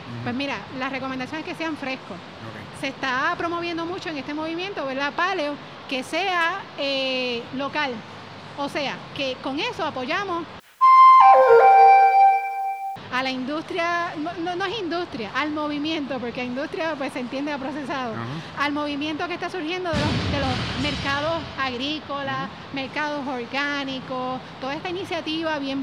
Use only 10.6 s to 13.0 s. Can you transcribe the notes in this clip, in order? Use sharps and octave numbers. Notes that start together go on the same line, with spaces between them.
C6
G5
C5
A#4
G5